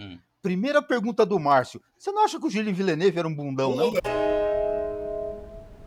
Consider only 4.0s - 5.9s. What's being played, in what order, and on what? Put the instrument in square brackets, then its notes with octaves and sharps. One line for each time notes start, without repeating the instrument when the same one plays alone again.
[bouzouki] G#3 D#4 E5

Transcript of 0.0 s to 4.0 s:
Hum. Primeira pergunta do Márcio. Você não acha que o Gilles Villeneuve era um bundão, Não, não?